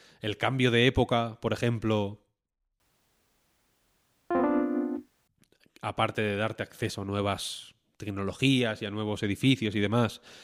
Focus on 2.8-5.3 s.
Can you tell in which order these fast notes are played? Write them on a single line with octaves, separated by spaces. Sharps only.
F4 C4 B3 D4